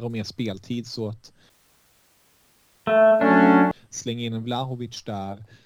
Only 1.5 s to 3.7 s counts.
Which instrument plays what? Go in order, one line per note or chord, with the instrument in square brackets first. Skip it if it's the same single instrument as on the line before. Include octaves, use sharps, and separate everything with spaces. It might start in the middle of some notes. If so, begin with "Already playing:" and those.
[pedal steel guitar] A3
[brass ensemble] F#3 A3 C#4 [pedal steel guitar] D4